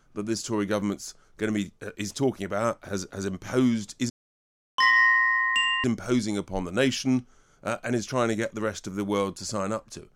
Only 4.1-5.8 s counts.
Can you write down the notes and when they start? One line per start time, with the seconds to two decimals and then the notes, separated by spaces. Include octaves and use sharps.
4.78 C6 A#6 B6
5.56 F7